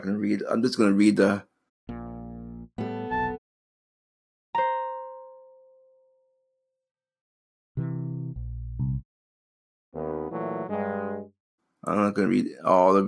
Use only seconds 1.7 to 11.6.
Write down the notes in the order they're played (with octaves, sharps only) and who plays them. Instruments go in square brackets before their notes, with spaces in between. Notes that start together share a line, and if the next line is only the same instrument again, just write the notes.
[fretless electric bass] A#1 A#2
[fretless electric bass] A2 G3 [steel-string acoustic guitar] B3 A4
[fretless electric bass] F1 B1 [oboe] A5
[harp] C5 A#5
[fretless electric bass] C3 E3
A#1
[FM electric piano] C2
[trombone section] D#2 B3
A#2 E3 F#3 A3
G2 G#3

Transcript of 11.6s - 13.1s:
I'm not gonna read all of